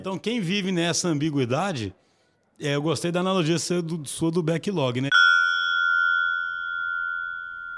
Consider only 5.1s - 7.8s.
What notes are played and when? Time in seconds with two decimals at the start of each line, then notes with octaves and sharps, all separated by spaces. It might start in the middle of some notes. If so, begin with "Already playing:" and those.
5.12 F6 F#6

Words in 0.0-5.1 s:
Então quem vive nessa ambiguidade, é, eu gostei da analogia sua do, sua do backlog, né?